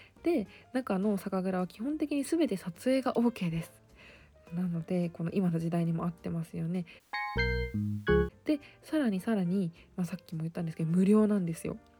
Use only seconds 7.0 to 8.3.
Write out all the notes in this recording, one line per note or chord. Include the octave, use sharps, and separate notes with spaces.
G#5 C6 A#6 C#7
B1 A#4 G6 C7
G#2
C#2 F3 G#4 C#6 F#6 G#6